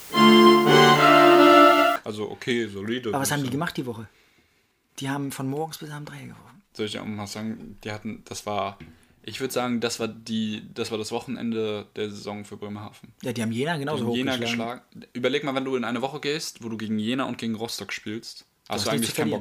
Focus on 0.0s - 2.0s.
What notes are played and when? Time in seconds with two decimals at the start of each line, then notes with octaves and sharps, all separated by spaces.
0.14 D3 A3 F4 C6
0.65 D3 F#3 A#3 G4 F#5 C6
0.98 D4 D#4 F4 E5 F5
1.39 D4 E5 F5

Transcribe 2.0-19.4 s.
Also okay, solide. Aber was haben die so- gemacht die Woche? Die haben von morgens bis abends Dreier geworfen. Soll ich auch mal sagen, die hatten, das war, ich würde sagen, das war die, das war das Wochenende der Saison für Bremerhaven. Ja, die haben Jena genauso Gegen Jena geschlagen. Überleg mal, wenn du in eine Woche gehst, wo du gegen Jena und gegen Rostock spielst, Du hast du eigentlich zu keinen verlieren.